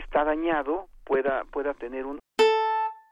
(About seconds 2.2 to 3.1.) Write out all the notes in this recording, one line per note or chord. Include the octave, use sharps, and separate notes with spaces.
A4